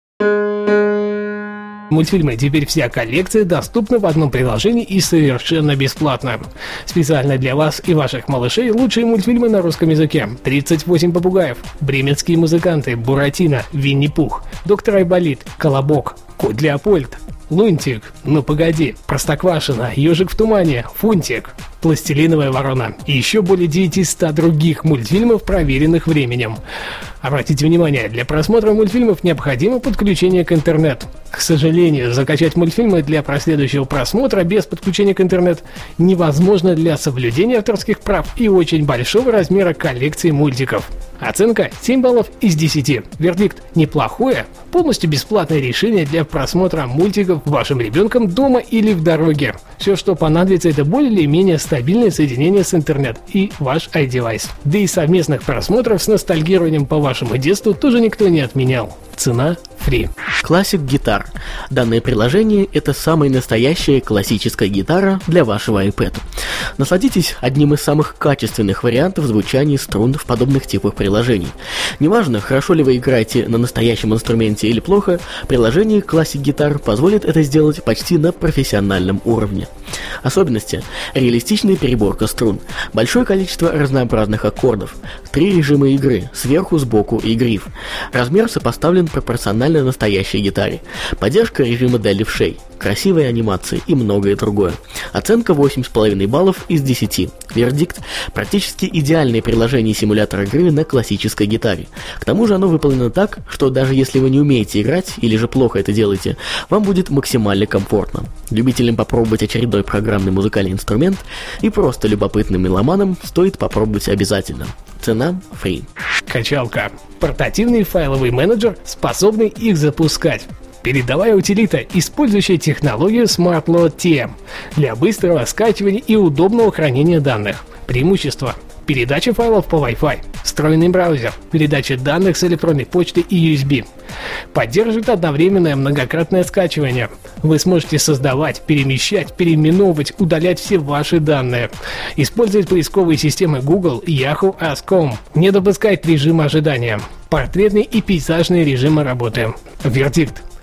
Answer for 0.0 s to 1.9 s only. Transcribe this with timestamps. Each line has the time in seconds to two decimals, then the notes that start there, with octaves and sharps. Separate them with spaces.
0.20 G#3
0.67 G#3